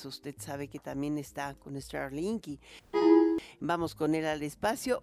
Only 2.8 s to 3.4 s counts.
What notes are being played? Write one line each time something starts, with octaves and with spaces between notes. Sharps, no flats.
F4 G#4
E4
F4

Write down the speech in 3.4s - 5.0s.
vamos con él al espacio.